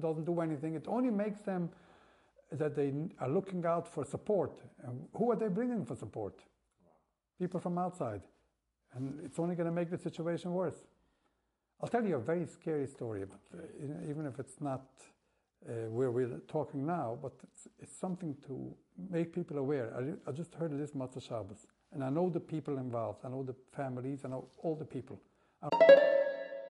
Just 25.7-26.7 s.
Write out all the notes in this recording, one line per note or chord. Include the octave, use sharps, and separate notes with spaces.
A#5
E5
C#5
D5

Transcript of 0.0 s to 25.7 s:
doesn't do anything. It only makes them that they are looking out for support. And who are they bringing for support? People from outside, and it's only going to make the situation worse. I'll tell you a very scary story, but uh, even if it's not uh, where we're talking now, but it's, it's something to make people aware. I, I just heard of this Motzei Shabbos, and I know the people involved. I know the families. I know all the people. I